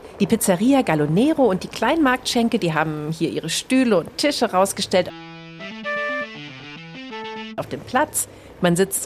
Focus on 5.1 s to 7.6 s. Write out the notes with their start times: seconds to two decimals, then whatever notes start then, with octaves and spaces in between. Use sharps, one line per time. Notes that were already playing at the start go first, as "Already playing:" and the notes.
Already playing: E3
5.60 G3 E5
5.72 A3
5.84 A3 D5
5.97 A3
6.10 C4
6.22 A3
6.35 D3
6.48 C3
6.60 D3
6.77 E3
6.95 C4
7.11 A3 A4
7.24 A3
7.36 A3